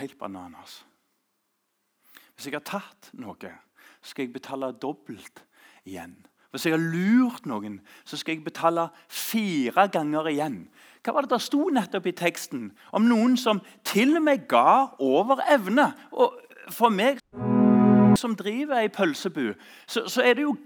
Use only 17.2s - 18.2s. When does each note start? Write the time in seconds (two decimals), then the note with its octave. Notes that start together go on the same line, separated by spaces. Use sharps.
17.36 B2 G#3 B3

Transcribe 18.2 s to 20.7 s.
som driver ei pølsebu, så, så er det jo